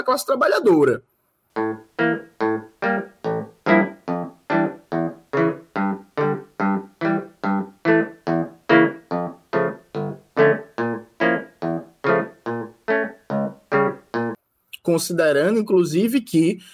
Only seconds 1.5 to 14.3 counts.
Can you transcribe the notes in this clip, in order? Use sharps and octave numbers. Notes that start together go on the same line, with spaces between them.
A2
E3 A#3
A2
G3 A#3
A1
G2 F3 A#3 E4
F2
E3 G3 D4
E2
C#3 E3
G2
D3 G3
G2
E3 G3
G2
E3 A3
E2
C#3 E3 A#3 E4
F2
C#3 F3 A3
G1
F2 D3 A3 C#4
A#2
F3 A#3 C#4 E4
E2
C#3 F3 A3
A#2
A3 C#4
C#2
C#3 G3
A#2